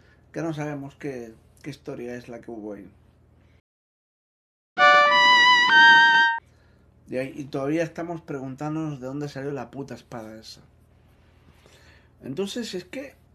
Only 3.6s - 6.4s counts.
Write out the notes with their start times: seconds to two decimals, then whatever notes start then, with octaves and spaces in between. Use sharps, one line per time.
4.78 D5 F#5
5.08 B5
5.70 A#5 G6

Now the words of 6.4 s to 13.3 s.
Y, todavía estamos preguntándonos de dónde salió la puta espada esa. Entonces es que